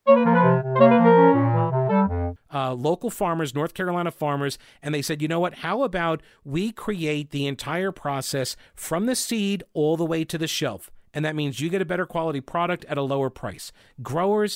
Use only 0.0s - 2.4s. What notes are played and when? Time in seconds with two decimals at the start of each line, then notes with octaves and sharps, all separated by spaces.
0.07 A#3 C#5
0.16 B4
0.26 F3 A#4
0.34 B4
0.44 C3
0.62 C3
0.75 C5
0.80 A#3 C#5
0.92 B4
0.98 F3
1.05 A#4
1.17 C#4
1.35 A#2
1.53 E3
1.71 C3
1.89 G3 A4
2.08 F2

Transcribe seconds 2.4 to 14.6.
uh, local farmers, North Carolina farmers, and they said, you know what? How about we create the entire process from the seed all the way to the shelf? And that means you get a better quality product at a lower price.